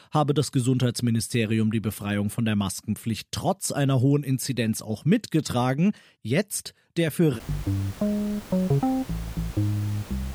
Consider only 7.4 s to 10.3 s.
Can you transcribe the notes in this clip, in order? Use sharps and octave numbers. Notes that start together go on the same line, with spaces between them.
G1
G2
G#3
F#3
C#3
C4
A1
A1
G#2
C2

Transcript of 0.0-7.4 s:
habe das Gesundheitsministerium die Befreiung von der Maskenpflicht trotz einer hohen Inzidenz auch mitgetragen. Jetzt der für